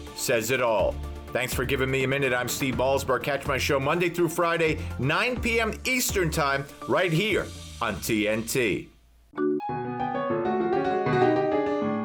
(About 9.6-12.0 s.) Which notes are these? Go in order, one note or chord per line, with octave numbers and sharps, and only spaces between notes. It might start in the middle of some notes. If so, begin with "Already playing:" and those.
Already playing: G#5
B2
B3
B3 G5
B3 C#5
A#2 A4
A3 F#4
F3 F#4
C#4 G4
F#4
G#3
B2
F#4
D#4 G4
D#4 G4
D4 G#4
D4
A2